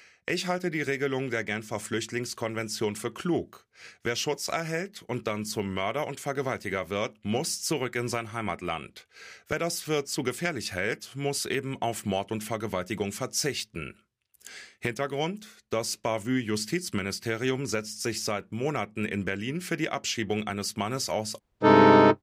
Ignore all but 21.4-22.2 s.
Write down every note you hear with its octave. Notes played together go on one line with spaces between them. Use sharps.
G2 C3 G#3 D#4 A4